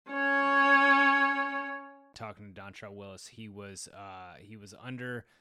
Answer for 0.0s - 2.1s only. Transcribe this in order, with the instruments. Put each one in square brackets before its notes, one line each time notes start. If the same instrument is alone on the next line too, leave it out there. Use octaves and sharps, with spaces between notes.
[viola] C#4 C#5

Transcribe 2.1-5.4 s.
Talking to Dontrelle Willis, he was uh, he was under